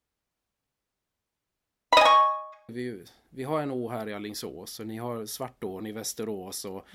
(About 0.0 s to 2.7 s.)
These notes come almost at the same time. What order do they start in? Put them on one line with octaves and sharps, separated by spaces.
B5 D#5 G#5 C#6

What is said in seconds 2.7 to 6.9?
vi ju, vi har en å här i Alingsås och ni har Svartån i Västerås och